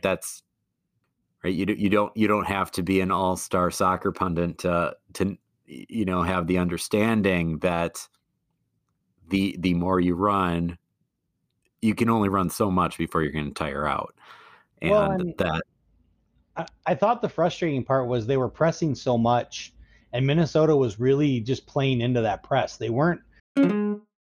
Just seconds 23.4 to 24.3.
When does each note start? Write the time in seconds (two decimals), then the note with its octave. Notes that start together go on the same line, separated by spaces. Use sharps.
23.57 C#4
23.63 F3
23.69 G#3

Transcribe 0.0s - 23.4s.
That's right? You you don't you don't have to be an all star soccer pundit to to you know have the understanding that the the more you run, you can only run so much before you're going to tire out, and, well, and that. I, I thought the frustrating part was they were pressing so much, and Minnesota was really just playing into that press. They weren't